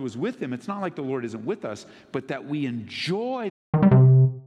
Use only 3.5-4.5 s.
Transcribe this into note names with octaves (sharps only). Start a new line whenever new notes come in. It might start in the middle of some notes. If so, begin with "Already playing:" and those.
D#3
G3
C3